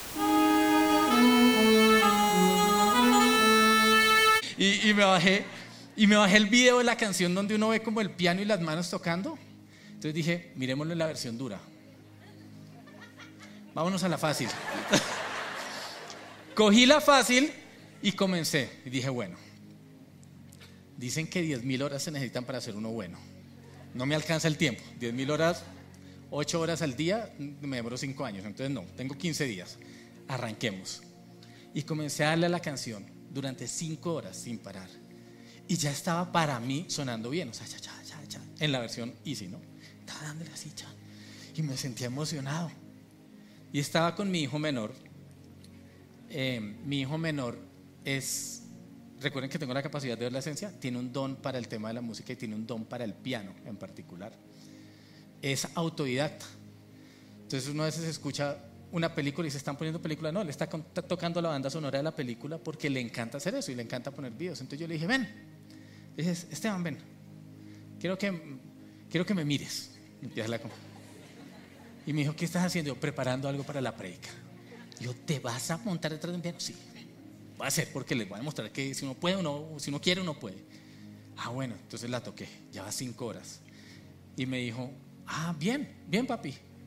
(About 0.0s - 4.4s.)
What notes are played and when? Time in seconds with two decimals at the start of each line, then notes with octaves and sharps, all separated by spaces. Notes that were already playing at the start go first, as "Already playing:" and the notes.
0.17 D#4 G#4
1.10 B3 A4
1.57 A3
2.02 G#3 G#4
2.33 F#3
2.63 G#3
2.94 B3 B4
3.02 A4
3.12 G#4
3.20 A4
3.39 A3